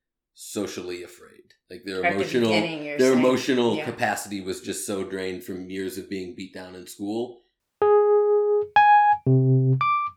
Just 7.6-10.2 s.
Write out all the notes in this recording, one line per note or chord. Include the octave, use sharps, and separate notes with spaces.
G#4
G#5
C3
D6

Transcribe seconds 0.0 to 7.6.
socially afraid. Like their At the emotional, beginning, their saying. emotional Yeah. capacity was just so drained from years of being beat down in school